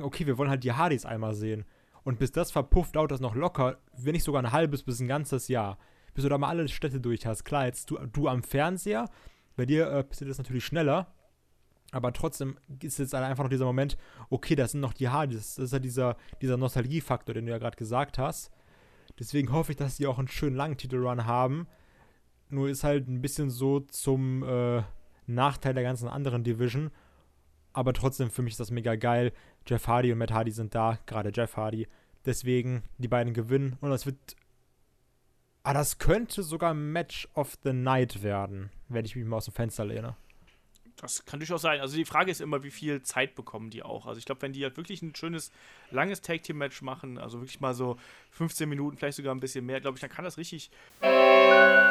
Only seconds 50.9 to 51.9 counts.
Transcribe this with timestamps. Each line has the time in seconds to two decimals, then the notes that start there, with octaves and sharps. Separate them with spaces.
51.04 G3 C4 C#5 E5
51.51 F#6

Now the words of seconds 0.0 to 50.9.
okay, wir wollen halt die Hardys einmal sehen. Und bis das verpufft, dauert das noch locker, wenn nicht sogar ein halbes bis ein ganzes Jahr. Bis du da mal alle Städte durch hast. Klar, jetzt du, du am Fernseher, bei dir äh, passiert das natürlich schneller, aber trotzdem ist jetzt einfach noch dieser Moment, okay, das sind noch die Hardys. Das ist ja dieser, dieser Nostalgiefaktor, den du ja gerade gesagt hast. Deswegen hoffe ich, dass die auch einen schönen langen Titelrun haben. Nur ist halt ein bisschen so zum äh, Nachteil der ganzen anderen Division. Aber trotzdem, für mich ist das mega geil. Jeff Hardy und Matt Hardy sind da, gerade Jeff Hardy. Deswegen, die beiden gewinnen. Und das wird. Ah, das könnte sogar Match of the Night werden, wenn ich mich mal aus dem Fenster lehne. Das kann durchaus sein. Also die Frage ist immer, wie viel Zeit bekommen die auch. Also ich glaube, wenn die halt wirklich ein schönes, langes Tag-Team-Match machen, also wirklich mal so 15 Minuten, vielleicht sogar ein bisschen mehr, glaube ich, dann kann das richtig,